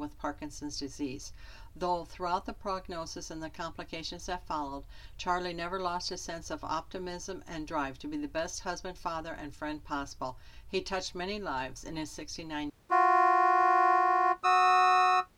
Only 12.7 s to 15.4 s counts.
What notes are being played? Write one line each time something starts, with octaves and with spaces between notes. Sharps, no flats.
F4 F#4
F#4 D#6 E6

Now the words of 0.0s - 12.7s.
with Parkinson's disease. Though throughout the prognosis and the complications that followed, Charlie never lost his sense of optimism and drive to be the best husband, father, and friend possible, he touched many lives in his 69